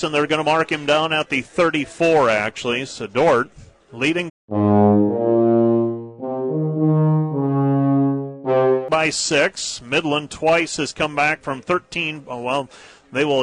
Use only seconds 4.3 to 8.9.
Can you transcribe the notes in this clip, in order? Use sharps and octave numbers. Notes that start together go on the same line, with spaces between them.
G#2
A#2
C3
D#3
D#3
C#3
C3